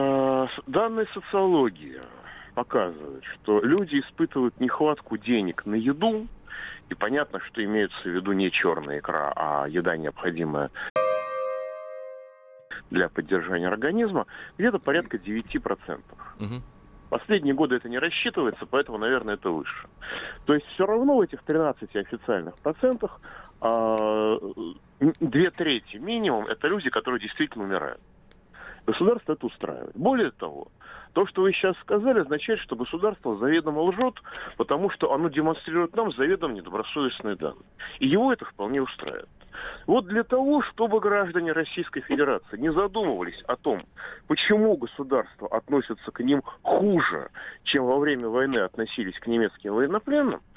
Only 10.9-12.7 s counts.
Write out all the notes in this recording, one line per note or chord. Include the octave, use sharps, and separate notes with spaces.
C5 D#5 D6